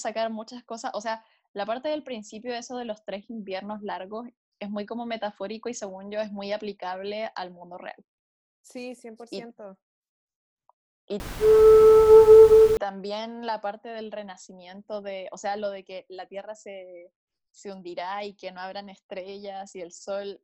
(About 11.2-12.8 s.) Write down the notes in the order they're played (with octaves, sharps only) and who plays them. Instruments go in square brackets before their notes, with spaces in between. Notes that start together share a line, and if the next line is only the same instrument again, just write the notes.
[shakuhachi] A4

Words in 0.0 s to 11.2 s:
sacar muchas cosas. O sea, la parte del principio de eso de los tres inviernos largos es muy como metafórico y según yo es muy aplicable al mundo real. Sí, 100%. Y,